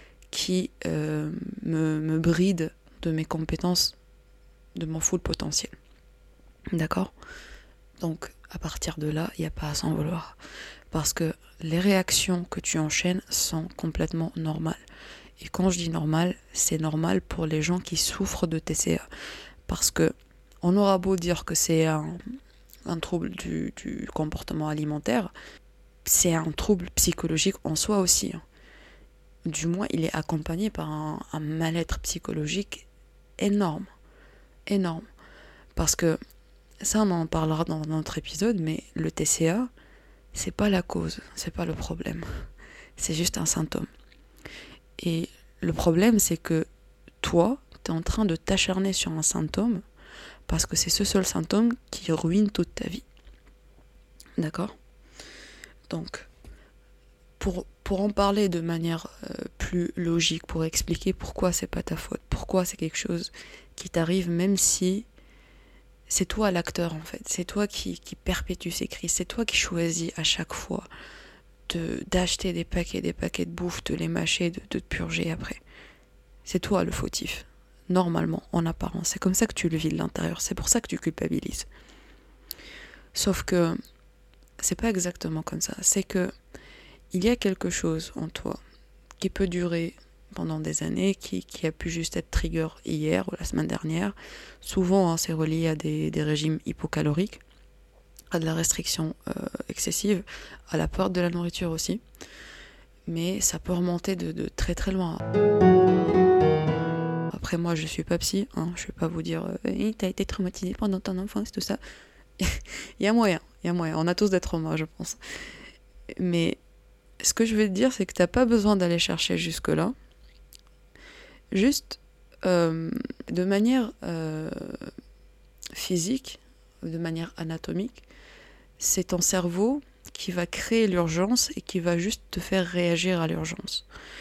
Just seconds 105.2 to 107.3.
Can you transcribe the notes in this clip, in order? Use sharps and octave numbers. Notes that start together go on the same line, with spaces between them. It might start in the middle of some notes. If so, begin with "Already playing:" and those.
Already playing: A2 E3
G#3 G#4
F#3 F#4
A2 E3 G#3 E4
G#4
F#3 F#4
D#3 D#4
B2 E3 A3 E4